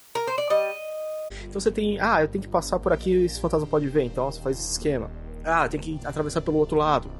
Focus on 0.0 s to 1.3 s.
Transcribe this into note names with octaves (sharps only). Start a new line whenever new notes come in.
A#4
C5
D5
G3 D#5